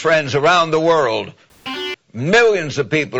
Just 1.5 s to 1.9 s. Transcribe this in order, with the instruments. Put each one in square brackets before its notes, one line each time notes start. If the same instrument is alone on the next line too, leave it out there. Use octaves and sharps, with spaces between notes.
[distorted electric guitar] C4
[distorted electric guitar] D4 [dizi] F#4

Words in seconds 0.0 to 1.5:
friends around the world.